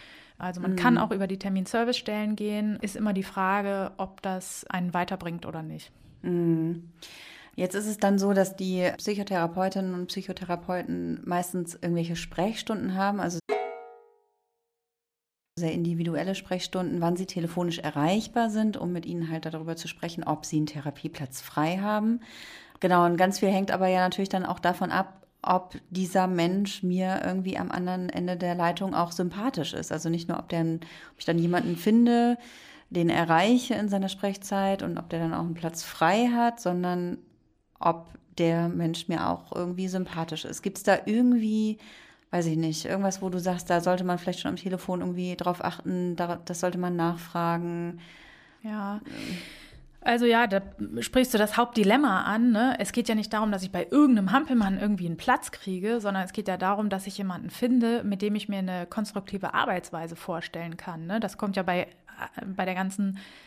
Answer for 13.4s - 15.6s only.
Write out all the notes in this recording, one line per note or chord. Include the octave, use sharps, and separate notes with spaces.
G#4 A#4 E5 F#5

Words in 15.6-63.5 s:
sehr individuelle Sprechstunden, wann sie telefonisch erreichbar sind, um mit ihnen halt darüber zu sprechen, ob sie einen Therapieplatz frei haben. Genau, und ganz viel hängt aber ja natürlich dann auch davon ab, ob dieser Mensch mir irgendwie am anderen Ende der Leitung auch sympathisch ist. Also nicht nur, ob, der, ob ich dann jemanden finde, den erreiche in seiner Sprechzeit und ob der dann auch einen Platz frei hat, sondern ob der Mensch mir auch irgendwie sympathisch ist. Gibt es da irgendwie, weiß ich nicht, irgendwas, wo du sagst, da sollte man vielleicht schon am Telefon irgendwie drauf achten, das sollte man nachfragen? Ja. Also ja, da sprichst du das Hauptdilemma an. Ne? Es geht ja nicht darum, dass ich bei irgendeinem Hampelmann irgendwie einen Platz kriege, sondern es geht ja darum, dass ich jemanden finde, mit dem ich mir eine konstruktive Arbeitsweise vorstellen kann. Ne? Das kommt ja bei, bei der ganzen